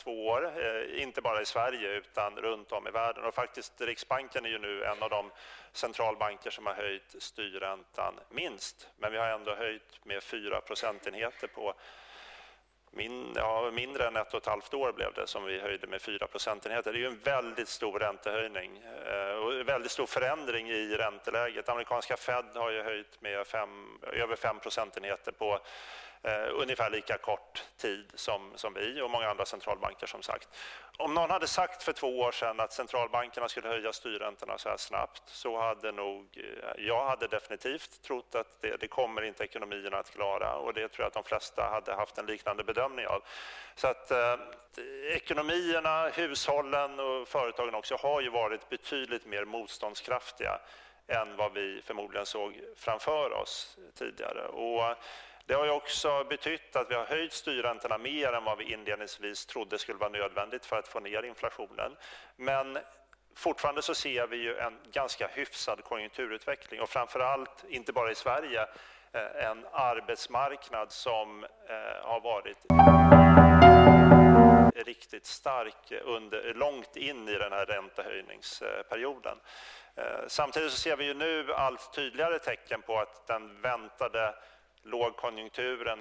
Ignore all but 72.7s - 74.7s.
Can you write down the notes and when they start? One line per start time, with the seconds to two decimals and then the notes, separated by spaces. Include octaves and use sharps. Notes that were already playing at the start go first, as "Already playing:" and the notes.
Already playing: E2 C#6
72.79 G5
72.87 E2
73.11 E2
73.37 E2
73.62 B2 F5
73.86 E2
74.11 E2
74.35 A#3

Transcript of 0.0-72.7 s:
två år. Inte bara i Sverige utan runt om i världen. Och faktiskt Riksbanken är ju nu en av de centralbanker som har höjt styrräntan minst. Men vi har ändå höjt med fyra procentenheter på min, ja, mindre än ett och ett halvt år blev det som vi höjde med 4 procentenheter. Det är ju en väldigt stor räntehöjning eh, och en väldigt stor förändring i ränteläget. Amerikanska Fed har ju höjt med fem, över 5 procentenheter på Eh, ungefär lika kort tid som, som vi och många andra centralbanker som sagt. Om någon hade sagt för två år sedan att centralbankerna skulle höja styrräntorna så här snabbt så hade nog eh, jag hade definitivt trott att det, det kommer inte ekonomierna att klara och det tror jag att de flesta hade haft en liknande bedömning av. Så att eh, ekonomierna, hushållen och företagen också har ju varit betydligt mer motståndskraftiga än vad vi förmodligen såg framför oss tidigare. Och det har ju också betytt att vi har höjt styrräntorna mer än vad vi inledningsvis trodde skulle vara nödvändigt för att få ner inflationen. Men fortfarande så ser vi ju en ganska hyfsad konjunkturutveckling och framför allt, inte bara i Sverige, eh, en arbetsmarknad som eh, har varit